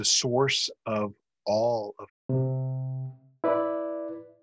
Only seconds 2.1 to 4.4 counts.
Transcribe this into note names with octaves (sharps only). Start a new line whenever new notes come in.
C3
E4 B4 D5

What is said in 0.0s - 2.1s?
source of all of